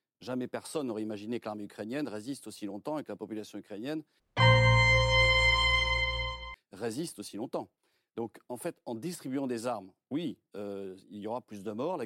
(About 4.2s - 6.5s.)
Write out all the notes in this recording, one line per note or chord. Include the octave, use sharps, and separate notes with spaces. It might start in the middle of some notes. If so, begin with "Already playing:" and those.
A#1 C5 A#5 C6